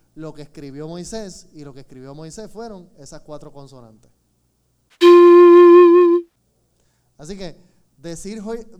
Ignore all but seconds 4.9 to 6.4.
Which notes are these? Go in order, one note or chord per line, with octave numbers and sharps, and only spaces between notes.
F4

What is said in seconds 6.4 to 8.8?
Así que decir,